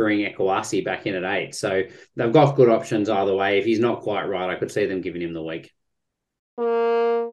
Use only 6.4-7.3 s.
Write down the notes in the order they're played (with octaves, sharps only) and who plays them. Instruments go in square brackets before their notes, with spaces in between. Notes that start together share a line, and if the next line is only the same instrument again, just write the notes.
[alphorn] A#3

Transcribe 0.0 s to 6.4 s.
bring Ekwasi back in at eight. So they've got good options either way. If he's not quite right, I could see them giving him the week.